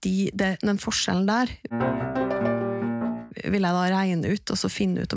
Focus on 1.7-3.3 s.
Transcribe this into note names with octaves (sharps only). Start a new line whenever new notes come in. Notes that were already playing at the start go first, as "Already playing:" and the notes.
Already playing: A#2
C2 C4
C2
C4
G3
D5
A#2 D5
G3
A#2
A#1